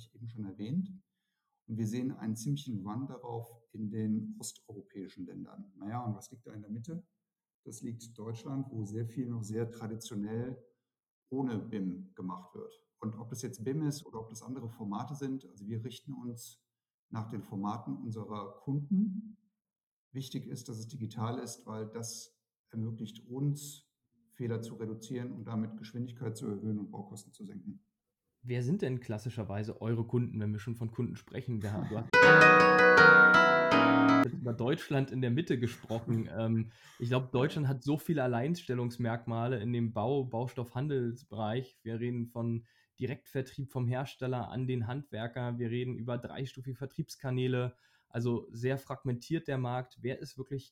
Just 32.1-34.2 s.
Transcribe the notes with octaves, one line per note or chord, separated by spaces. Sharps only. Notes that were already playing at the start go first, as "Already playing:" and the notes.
B4
D#3 F#3 B3 D#4 C#5
D#5
C#5
B4
D#3 F#3 B3 D#4 A#4
E4
A#2 F#3 A#3 C#4 D#4
E4